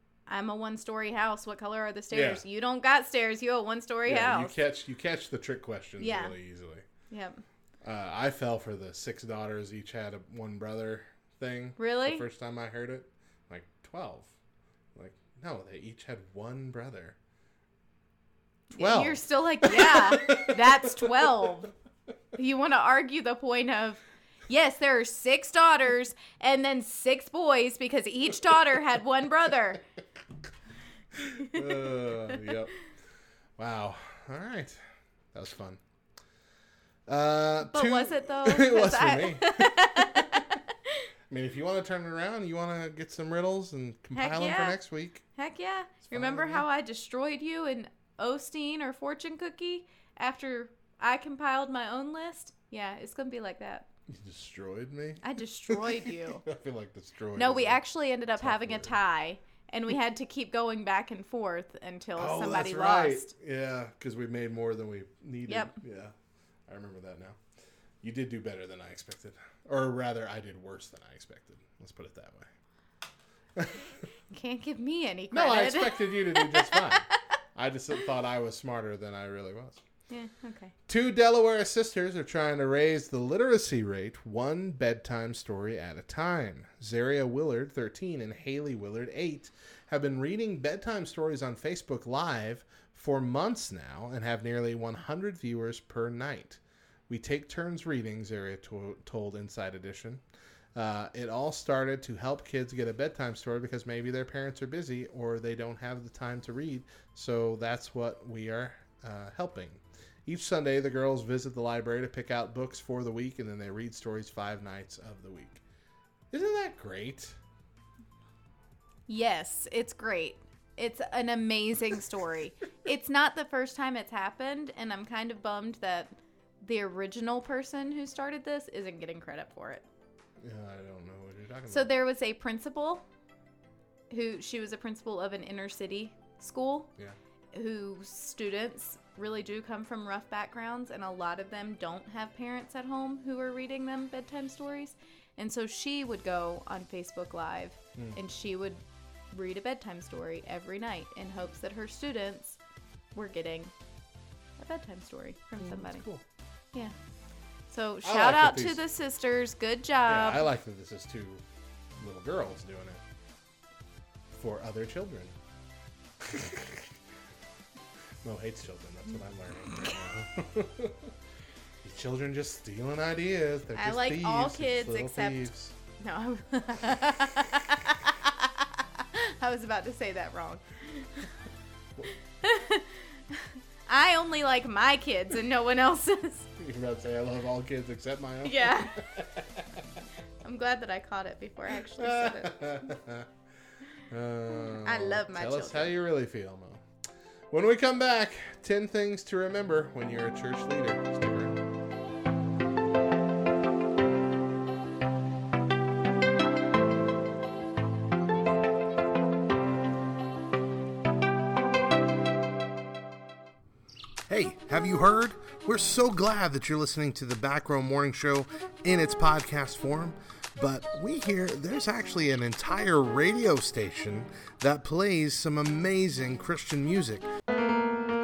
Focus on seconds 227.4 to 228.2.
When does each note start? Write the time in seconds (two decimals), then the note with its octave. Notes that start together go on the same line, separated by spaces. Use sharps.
227.48 A3 B3
227.58 A#3
227.69 A#3
228.09 A#3